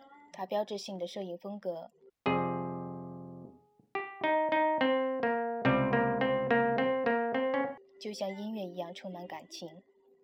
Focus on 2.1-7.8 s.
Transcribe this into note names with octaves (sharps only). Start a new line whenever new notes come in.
F2 C3 G3 G#4
G4
D#4
D#4
C4
A#3
C#2 C3 G3 C4
A#3
C4
A#3
C4
A#3
C4
C#4